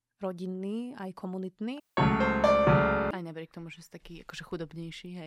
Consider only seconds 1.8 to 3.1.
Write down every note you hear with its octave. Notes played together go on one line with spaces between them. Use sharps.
C#2 C#3 F#3 A3 C#5
C5
D5
C#2 C#3 F#3 A3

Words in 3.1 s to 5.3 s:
Aj napriek tomu, že sú taký akože chudobnejší, hej?